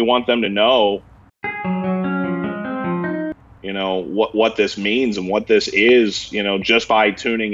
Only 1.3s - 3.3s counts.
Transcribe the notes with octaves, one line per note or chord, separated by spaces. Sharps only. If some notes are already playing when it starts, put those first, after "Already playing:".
G#4
F#3
F#3
C#4
F3
G#3
C4
F3
D#4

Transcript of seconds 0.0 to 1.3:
want them to know